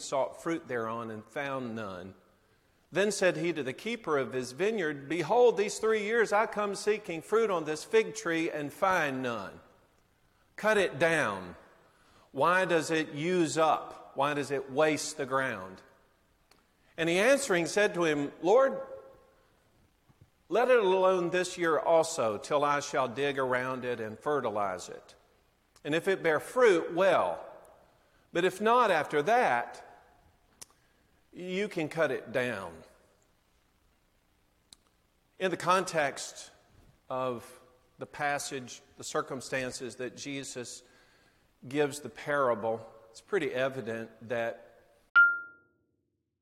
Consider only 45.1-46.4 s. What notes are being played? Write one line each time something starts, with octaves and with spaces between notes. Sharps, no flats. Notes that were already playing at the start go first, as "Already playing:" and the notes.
F6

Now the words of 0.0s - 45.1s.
sought fruit thereon and found none. Then said he to the keeper of his vineyard, Behold, these three years I come seeking fruit on this fig tree and find none. Cut it down. Why does it use up? Why does it waste the ground? And he answering said to him, Lord, let it alone this year also, till I shall dig around it and fertilize it. And if it bear fruit, well. But if not after that, you can cut it down. In the context of the passage, the circumstances that Jesus gives the parable, it's pretty evident that